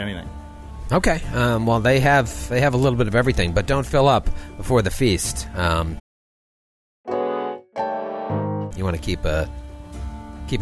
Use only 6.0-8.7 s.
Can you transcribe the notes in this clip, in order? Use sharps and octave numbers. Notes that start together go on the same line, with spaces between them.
D3 G#3 B3 F#4 C#5
D#2 G3 A3 C#5 G5 A5
G#2 D#3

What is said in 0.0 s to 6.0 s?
anything. Okay. Um, well, they have they have a little bit of everything, but don't fill up before the feast. Um,